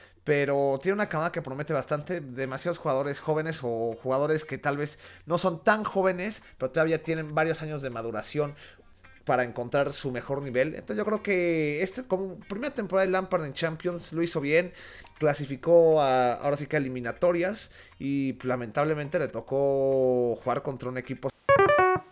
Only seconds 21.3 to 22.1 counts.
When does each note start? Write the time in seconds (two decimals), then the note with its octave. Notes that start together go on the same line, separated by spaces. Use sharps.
21.49 C#5
21.59 G4
21.69 D5
21.78 F#4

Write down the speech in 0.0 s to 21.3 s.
pero tiene una camada que promete bastante, demasiados jugadores jóvenes o jugadores que tal vez no son tan jóvenes, pero todavía tienen varios años de maduración para encontrar su mejor nivel. Entonces yo creo que este, como primera temporada de Lampard en Champions lo hizo bien, clasificó a, ahora sí que a eliminatorias y lamentablemente le tocó jugar contra un equipo